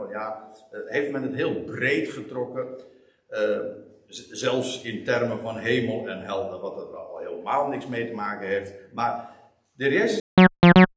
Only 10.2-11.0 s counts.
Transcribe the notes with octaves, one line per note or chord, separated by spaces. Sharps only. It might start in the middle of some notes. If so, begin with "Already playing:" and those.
F#3
F3
F#3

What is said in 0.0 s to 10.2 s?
van ja, uh, heeft men het heel breed getrokken, zelfs in termen van hemel en hel, wat er al helemaal niks mee te maken heeft. Maar de Jezus